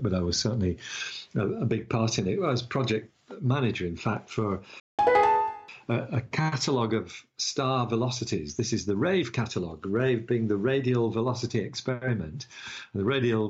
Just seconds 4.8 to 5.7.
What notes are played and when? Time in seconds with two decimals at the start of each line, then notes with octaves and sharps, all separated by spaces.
4.99 G#5
5.07 B4
5.15 G#4
5.23 A5